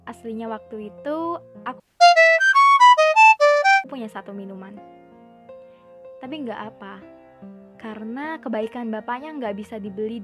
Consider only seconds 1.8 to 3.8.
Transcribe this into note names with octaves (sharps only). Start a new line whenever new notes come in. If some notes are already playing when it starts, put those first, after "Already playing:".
F5
E5
G6
C#6
B5
D#5
A5
D5
G5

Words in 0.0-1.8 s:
aslinya waktu itu aku